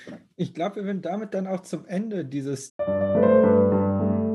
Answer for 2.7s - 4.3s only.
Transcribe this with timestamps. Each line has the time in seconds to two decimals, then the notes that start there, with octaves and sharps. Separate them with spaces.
2.79 D5
2.87 G2
3.01 D5
3.15 A3 B4
3.23 C5
3.43 G2 B4
3.72 G2
3.99 A3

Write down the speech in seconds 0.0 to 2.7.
Ich glaube, wir werden damit dann auch zum Ende dieses